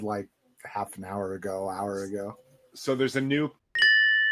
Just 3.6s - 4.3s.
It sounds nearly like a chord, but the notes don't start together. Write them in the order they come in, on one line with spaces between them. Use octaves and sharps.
A#6 F#7 A6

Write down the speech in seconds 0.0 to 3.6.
like half an hour ago, hour ago. So there's a new